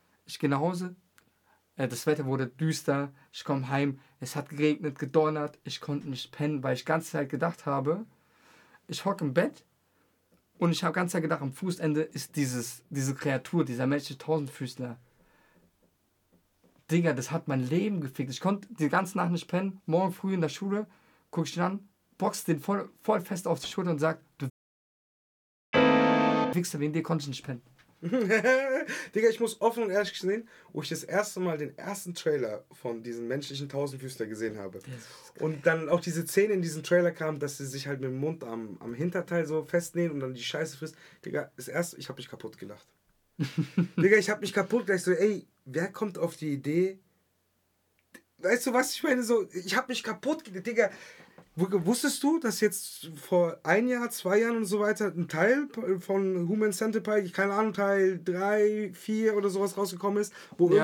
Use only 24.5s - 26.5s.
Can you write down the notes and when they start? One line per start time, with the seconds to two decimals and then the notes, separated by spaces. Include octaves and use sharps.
25.74 D#3 A3 A#3 C4 E4 B4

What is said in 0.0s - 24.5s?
ich gehe nach Hause. Äh, das Wetter wurde düster. Ich komme heim. Es hat geregnet, gedonnert. Ich konnte nicht pennen, weil ich die ganze Zeit gedacht habe, ich hocke im Bett und ich habe ganz Zeit gedacht, am Fußende ist dieses, diese Kreatur, dieser menschliche Tausendfüßler. Digga, das hat mein Leben gefickt. Ich konnte die ganze Nacht nicht pennen. Morgen früh in der Schule gucke ich ihn an, box den voll, voll fest auf die Schulter und sag, du